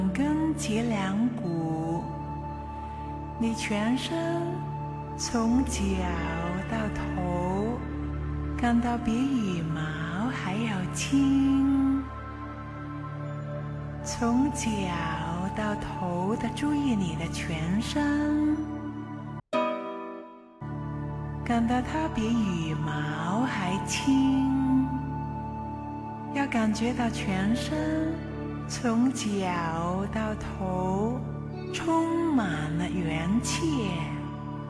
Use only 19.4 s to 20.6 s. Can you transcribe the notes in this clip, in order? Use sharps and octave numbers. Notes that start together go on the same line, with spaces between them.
G3 B3 E4 D5 D#5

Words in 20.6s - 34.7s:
感到它比羽毛还轻。要感觉到全身从脚到头充满了元气，